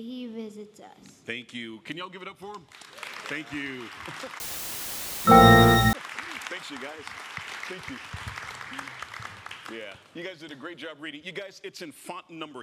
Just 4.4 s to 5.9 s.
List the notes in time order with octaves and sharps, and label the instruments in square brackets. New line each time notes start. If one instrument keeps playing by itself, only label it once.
[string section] A#1 A2 A#6 [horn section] F3 A#3 [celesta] G5 E6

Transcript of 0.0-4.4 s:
He visits us. Thank you. Can y'all give it up for him? Thank you.